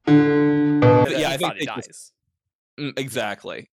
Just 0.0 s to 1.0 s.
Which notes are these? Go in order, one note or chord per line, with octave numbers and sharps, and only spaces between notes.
D3
B2